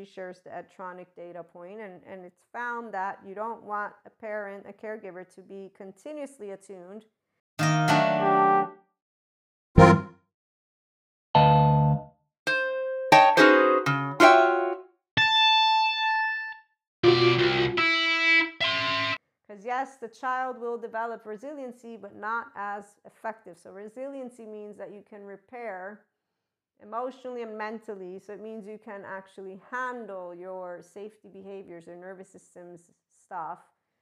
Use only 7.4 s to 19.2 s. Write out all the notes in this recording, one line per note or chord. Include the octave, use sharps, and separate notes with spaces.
D#3 A#3 D#5
F#3 A3 D4
G4
G2 E3 F#3 C4 F4 A#4
D2 B4 D#5 F5 A5
C5
C#5 D#5 G5 A5
C#4 D#4 F#4 G#4 B4 C5
C#3
F4 F#4 C#5 E5 G5
A5
B2 F4 F#4 D5
C2
E4 E6
E5 C6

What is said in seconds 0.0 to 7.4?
shares the Ed Tronick data point, and, and it's found that you don't want a parent, a caregiver, to be continuously attuned